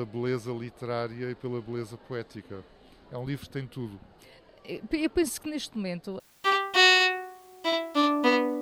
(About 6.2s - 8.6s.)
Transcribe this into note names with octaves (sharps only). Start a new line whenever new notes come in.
G4
F#4
E4
D4
B3